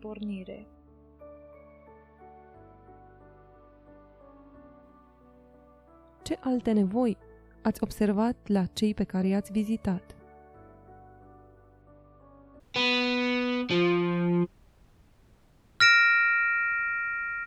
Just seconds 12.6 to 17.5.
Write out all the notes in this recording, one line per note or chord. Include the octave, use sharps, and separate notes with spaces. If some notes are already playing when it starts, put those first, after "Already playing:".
B3
F3
F6 A#6 D7 E7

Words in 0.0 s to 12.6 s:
pornire. Ce alte nevoi ați observat la cei pe care i-ați vizitat?